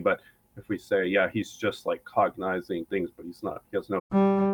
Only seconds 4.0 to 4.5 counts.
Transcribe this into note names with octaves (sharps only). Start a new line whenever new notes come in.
G3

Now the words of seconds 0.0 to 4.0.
But if we say, yeah, he's just like cognizing things, but he's not, he has no